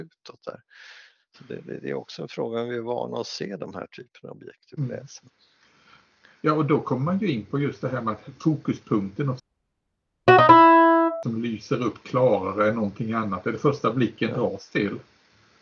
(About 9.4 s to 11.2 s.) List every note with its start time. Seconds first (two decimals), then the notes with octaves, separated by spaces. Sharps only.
10.28 F#4
10.38 D#4
10.49 E4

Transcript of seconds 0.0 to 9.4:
utåt där. Så det, det, är också en fråga om vi är vana att se de här typerna av objekt vi Mm. Ja, och då kommer man ju in på just det här med att fokuspunkten, något